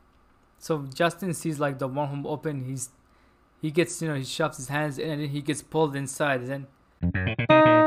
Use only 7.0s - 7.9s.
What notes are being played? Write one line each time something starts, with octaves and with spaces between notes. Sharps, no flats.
F2
F#2
A2
A#2
C3 D#4
A#2